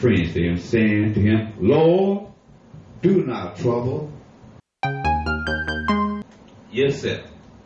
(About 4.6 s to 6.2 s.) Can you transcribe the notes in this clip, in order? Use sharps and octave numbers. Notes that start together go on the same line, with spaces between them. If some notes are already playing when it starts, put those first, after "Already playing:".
C#3 G5
D#2 G#5
D#2 F6
D#2 G6
D#2 G6
G#3 C6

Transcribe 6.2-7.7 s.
yourself.